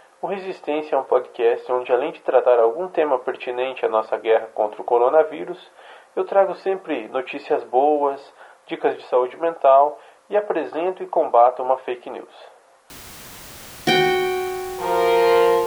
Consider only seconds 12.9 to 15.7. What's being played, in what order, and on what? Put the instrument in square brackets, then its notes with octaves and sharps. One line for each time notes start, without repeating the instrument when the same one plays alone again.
[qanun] F#4 G5
[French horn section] F3 A#4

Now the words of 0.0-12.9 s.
o Resistência é um podcast onde, além de tratar algum tema pertinente à nossa guerra contra o coronavírus, eu trago sempre notícias boas, dicas de saúde mental e apresento e combato uma fake news.